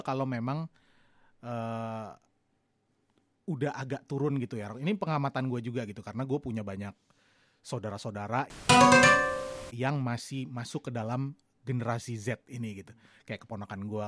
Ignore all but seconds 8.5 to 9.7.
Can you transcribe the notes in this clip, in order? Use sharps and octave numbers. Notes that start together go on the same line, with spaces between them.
B3
C#5
C5
D5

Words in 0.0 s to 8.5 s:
kalau memang eh udah agak turun gitu ya. Ini pengamatan gue juga gitu karena gue punya banyak saudara-saudara